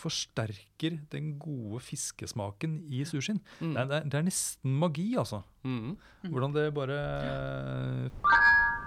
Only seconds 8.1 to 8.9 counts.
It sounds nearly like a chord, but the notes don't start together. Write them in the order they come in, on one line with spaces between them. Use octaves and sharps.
D6 F6 G6 A#5 G#6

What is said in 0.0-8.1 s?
forsterker den gode fiskesmaken i sushien. Mm. Det, det er- det er nesten magi, altså. Mm. Hvordan det bare